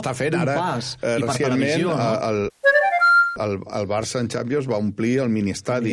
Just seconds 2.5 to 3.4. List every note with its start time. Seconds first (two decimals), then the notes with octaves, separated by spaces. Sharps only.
2.64 C#5
2.73 D5
2.82 G5
2.91 F5
3.00 F6